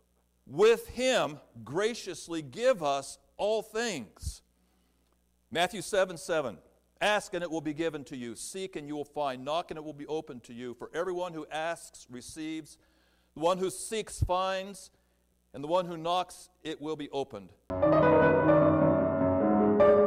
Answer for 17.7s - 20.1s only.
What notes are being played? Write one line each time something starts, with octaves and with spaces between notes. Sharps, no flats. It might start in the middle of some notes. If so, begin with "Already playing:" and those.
Already playing: F#2
D#3 D5
D#5
F#2 B4
A#4
F#2 B4
D#3
D5
F#2
F#2
F#2
F#2
G#2
G#3
G#3 D5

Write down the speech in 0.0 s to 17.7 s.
with him graciously give us all things? Matthew 7 7. Ask and it will be given to you. Seek and you will find. Knock and it will be opened to you. For everyone who asks receives. The one who seeks finds. And the one who knocks it will be opened.